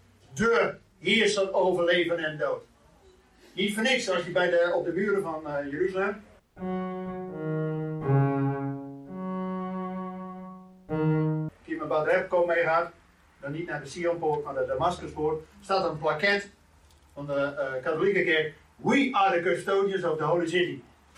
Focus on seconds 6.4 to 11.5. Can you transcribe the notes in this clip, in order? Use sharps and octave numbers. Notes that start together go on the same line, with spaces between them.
F#3
D#3
C#3
F#3
D#3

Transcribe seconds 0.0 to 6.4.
De heerser over leven en dood. Niet voor niks als je bij de, op de muren van uh, Jeruzalem,